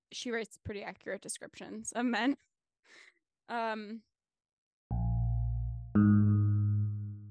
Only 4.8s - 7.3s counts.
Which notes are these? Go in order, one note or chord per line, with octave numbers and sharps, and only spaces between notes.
A#1
G#2